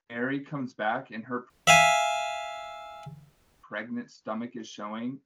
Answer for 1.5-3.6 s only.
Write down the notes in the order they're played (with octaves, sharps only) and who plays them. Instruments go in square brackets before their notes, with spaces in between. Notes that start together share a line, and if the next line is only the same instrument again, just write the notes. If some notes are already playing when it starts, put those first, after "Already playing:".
[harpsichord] E5 F5 G#5